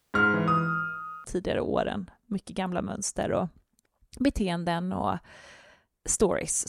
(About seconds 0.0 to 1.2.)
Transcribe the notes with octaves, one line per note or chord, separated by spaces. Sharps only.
G#2 F6
E3
D#6